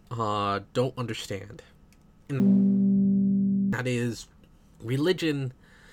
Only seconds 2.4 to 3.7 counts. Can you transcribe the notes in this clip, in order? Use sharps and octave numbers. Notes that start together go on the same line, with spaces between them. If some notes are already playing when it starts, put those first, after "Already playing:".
Already playing: B2 G3 B3